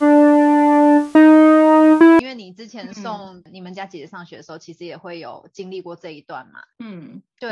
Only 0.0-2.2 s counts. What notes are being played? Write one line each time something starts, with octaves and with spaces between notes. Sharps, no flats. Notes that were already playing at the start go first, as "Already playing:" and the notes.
Already playing: D4
D#4
E4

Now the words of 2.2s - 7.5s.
因为你之前送你们家姐姐上学的时候，嗯、其实也会有经历过这一段嘛。嗯，对。